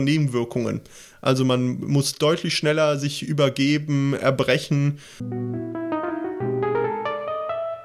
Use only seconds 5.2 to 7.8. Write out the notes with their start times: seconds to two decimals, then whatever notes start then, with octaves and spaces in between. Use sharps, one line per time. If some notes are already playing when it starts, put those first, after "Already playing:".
Already playing: A#2 G3 B3
5.32 F#4
5.54 E4
5.75 E4
5.92 D#4
6.03 F4
6.08 E4
6.24 F#4
6.40 B2 G#3 C4 D#4 G4
6.63 G#4
6.75 A#4
6.84 A4
7.05 D5
7.28 D#5
7.49 E5